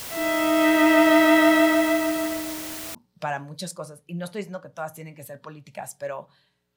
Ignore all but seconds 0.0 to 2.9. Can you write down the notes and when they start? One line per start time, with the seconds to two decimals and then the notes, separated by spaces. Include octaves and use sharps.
0.14 D#4 E5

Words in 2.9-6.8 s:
para muchas cosas. Y no estoy diciendo que todas tienen que ser políticas, pero